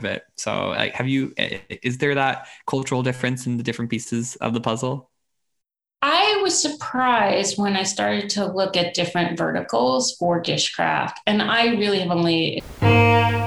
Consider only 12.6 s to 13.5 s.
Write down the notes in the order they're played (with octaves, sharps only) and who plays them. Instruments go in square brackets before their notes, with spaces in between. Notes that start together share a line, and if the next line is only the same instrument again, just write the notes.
[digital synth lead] G#2 [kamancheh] A#3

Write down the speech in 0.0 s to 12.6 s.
of it. So like, have you, eh, is there that cultural difference in the different pieces of the puzzle? I was surprised when I started to look at different verticals for dishcraft. And I really have only